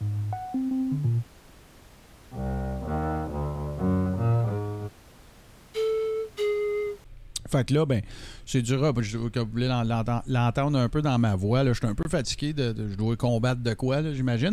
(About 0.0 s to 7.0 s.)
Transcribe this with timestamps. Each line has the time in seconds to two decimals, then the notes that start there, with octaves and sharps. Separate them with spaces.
0.01 G#2
0.33 F#5
0.54 C4
0.71 C4
0.92 D3
1.04 A#2
2.34 C2
2.85 D#2
3.31 D2
3.78 F#2
4.17 A#2
4.49 G#2
5.75 A4
6.38 G#4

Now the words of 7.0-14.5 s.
Fait que là, ben, c'est dur. Je, que vous voulez l'entendre un peu dans ma voix. Je suis un peu fatigué. De, je dois combattre de quoi, j'imagine.